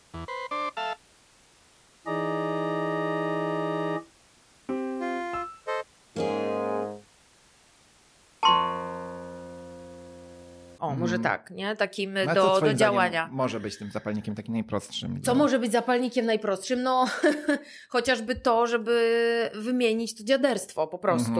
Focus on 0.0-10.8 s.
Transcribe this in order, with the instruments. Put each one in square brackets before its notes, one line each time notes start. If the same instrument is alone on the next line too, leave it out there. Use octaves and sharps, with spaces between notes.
[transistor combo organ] E2
B4 C5
D4 C5 D5
A4 E5 F5 A5
[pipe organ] E3 D#4 G#4 D5 D#5 A#5
[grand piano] C4 G4
[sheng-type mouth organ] F4
[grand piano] E6
[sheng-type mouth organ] A4 C5 D#5
[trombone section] G#2 [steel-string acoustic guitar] A#3 C#4 G#4
[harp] F2 A#4 C#6 [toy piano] A5 C6